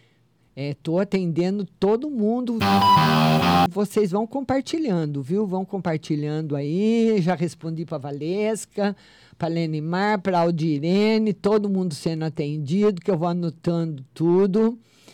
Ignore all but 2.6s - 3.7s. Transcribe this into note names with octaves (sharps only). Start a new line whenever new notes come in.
G2
B5
D#2
F2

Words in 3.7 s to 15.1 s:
Vocês vão compartilhando, viu? Vão compartilhando aí. Já respondi para Valesca, para Lenimar, para Aldirene, todo mundo sendo atendido, que eu vou anotando tudo.